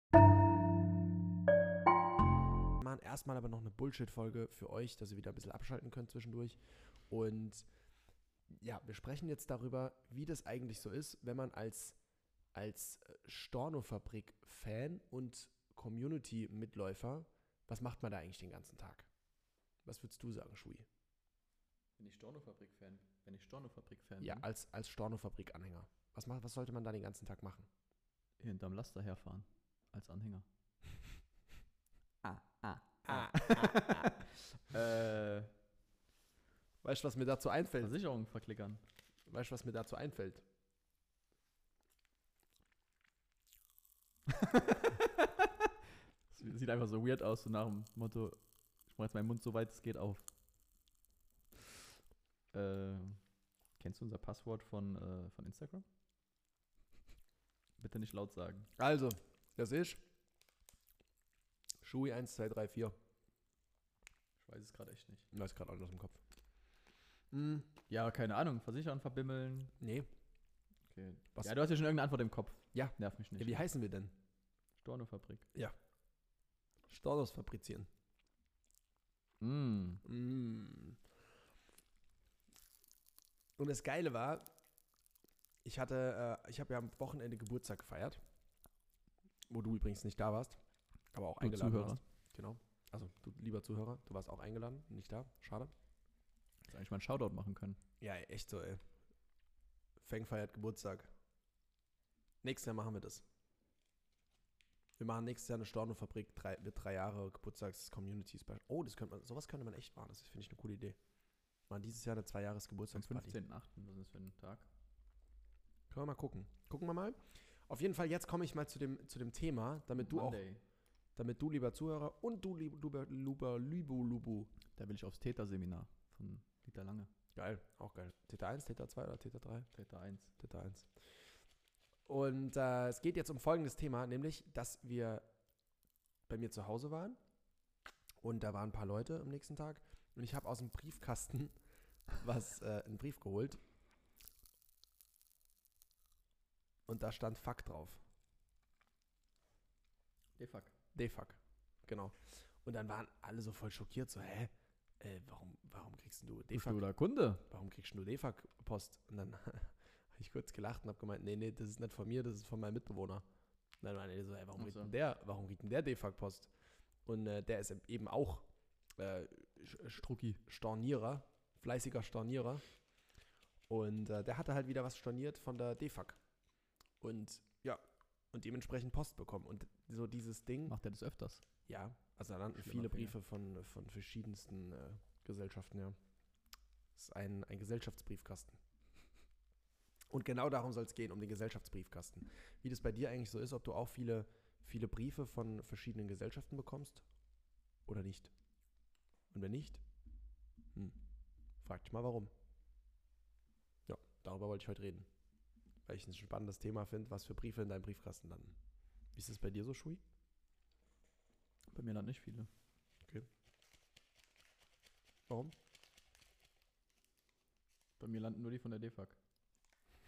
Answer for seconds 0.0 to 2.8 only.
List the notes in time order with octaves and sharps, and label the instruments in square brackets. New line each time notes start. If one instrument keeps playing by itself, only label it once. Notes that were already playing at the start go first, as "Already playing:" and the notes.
[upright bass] G2 F3 [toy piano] E4 E5 A#5
[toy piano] D5
F4 G5 C6
[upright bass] F1 [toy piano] C6